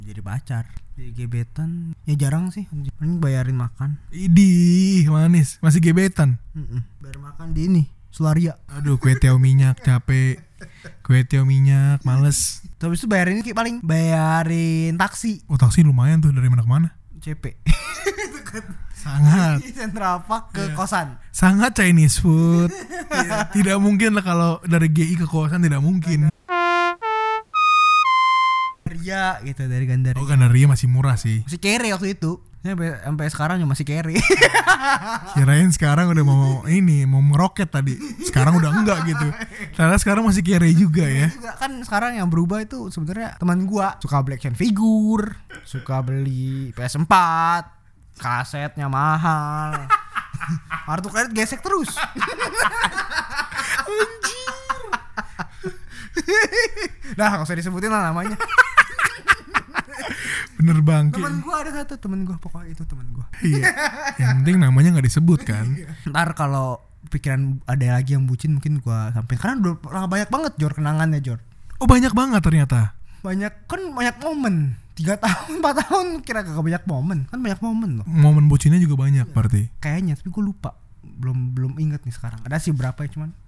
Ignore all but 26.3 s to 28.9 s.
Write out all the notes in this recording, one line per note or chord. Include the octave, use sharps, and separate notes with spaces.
F4
A4
D#6
C6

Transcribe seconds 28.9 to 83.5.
Gandaria gitu dari Gandaria. Oh, Gandaria masih murah sih. Masih kere waktu itu. Sampai, sampai sekarang juga masih kere. Kirain sekarang udah mau ini, mau meroket tadi. Sekarang udah enggak gitu. Karena sekarang masih kere juga ya. juga kan sekarang yang berubah itu sebenarnya teman gua suka beli action figure, suka beli PS4, kasetnya mahal. Kartu kredit gesek terus. Dah nggak usah disebutin lah namanya. Bener bangke. Temen gua ada satu temen gua pokoknya itu temen gua. Iya. Yang penting namanya nggak disebut kan. Ntar kalau pikiran ada lagi yang bucin mungkin gua sampai karena udah banyak banget Jor kenangannya Jor. Oh, banyak banget ternyata. Banyak kan banyak momen. Tiga tahun, empat tahun kira gak banyak momen kan banyak momen loh. Momen bucinnya juga banyak berarti. kayaknya tapi gue lupa belum belum inget nih sekarang ada sih berapa ya cuman